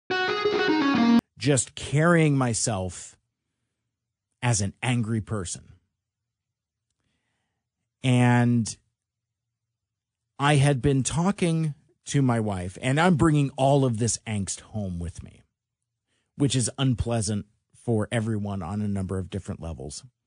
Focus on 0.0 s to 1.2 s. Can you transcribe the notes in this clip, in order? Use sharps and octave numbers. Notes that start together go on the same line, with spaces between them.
F#4
G#4
G#4
F4
F#4
D#4
C#4
B3
A#3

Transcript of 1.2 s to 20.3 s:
just carrying myself as an angry person. And I had been talking to my wife, and I'm bringing all of this angst home with me, which is unpleasant for everyone on a number of different levels.